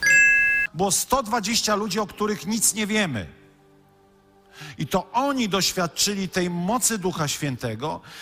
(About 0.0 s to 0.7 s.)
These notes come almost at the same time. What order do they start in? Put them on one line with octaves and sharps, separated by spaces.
G#6 C7 E7